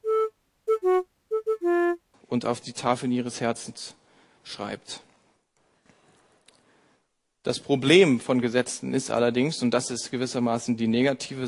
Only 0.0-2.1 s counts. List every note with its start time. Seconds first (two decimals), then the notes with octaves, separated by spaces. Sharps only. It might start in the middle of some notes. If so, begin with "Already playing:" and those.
0.05 A4
0.68 A4
0.83 F#4
1.31 A4
1.47 A4
1.62 F4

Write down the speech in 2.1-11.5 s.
und auf die Tafeln ihres Herzens schreibt. Das Problem von Gesetzen ist allerdings, und das ist gewissermaßen die negative